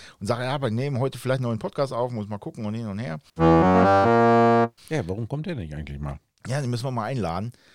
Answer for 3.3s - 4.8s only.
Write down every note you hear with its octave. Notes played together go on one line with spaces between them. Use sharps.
E2 E3
F#2 F#3
A#3
G2 G3
A#2 A#3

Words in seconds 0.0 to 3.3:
und sage, ja, wir nehmen heute vielleicht noch einen Podcast auf, muss mal gucken und hin und her.